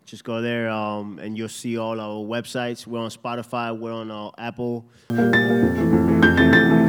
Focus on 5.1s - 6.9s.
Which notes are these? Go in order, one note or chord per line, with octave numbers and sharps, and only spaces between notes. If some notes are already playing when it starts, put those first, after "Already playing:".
Already playing: A#2 G6
G3 A#3
A#2 A6
G3 A#3
F2
E3 A3
F2
E3 A3
F2 G6
C3 E3 A3 A6
F2 A6
C3 E3 A3